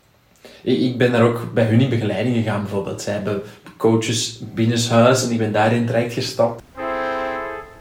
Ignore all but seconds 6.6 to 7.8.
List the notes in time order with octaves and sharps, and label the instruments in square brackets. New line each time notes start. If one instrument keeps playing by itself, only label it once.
[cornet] C4 [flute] E4 [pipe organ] G#4 A4 [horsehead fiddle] C5